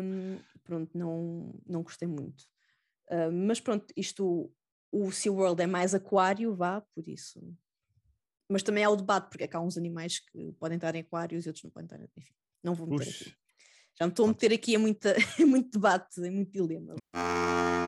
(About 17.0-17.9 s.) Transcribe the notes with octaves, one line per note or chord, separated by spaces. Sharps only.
F2